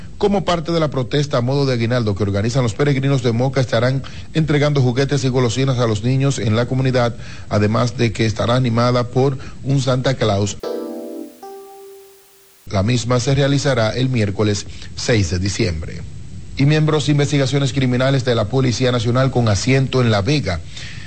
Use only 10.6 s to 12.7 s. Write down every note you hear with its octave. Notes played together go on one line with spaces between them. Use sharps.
A#3 B3 D4 E4 G4 A4
G4